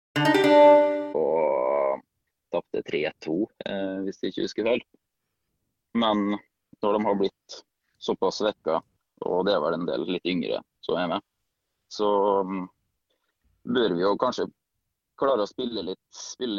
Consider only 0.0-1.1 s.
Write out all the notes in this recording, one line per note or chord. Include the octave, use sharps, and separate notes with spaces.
D3
D#4
G4
D4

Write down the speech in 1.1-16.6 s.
og tapte 3-2, eh, hvis jeg ikke husker feil. Men når de har blitt såpass svekka, og det er vel en del litt yngre som er med, så um, bør vi jo kanskje klare å spille litt, spille